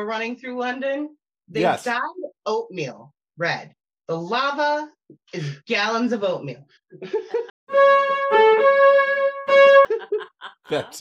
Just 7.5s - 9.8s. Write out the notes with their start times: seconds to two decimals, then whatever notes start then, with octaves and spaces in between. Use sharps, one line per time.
7.73 C#5
8.32 A4
8.60 C#5
9.49 C#5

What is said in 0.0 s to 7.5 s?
running through London. They Yes. dyed oatmeal red. The lava is gallons of oatmeal.